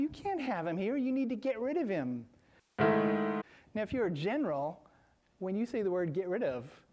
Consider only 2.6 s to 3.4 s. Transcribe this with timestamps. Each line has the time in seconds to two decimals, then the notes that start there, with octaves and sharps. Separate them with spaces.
2.79 G#2 D#3 A3 E4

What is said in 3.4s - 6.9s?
Now, if you're a general, when you say the word get rid of,